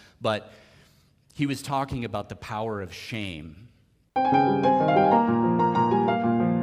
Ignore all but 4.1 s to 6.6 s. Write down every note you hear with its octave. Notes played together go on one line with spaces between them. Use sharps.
C4 G5
G#5
C#3 G5
G3
C4 G#5
D#3
F5
G3 G5
G#5
A#3 A#5
A#2
F3
A#3 A#5
A#2 A#5
G3 G#5
A#3 F5
A#2
F3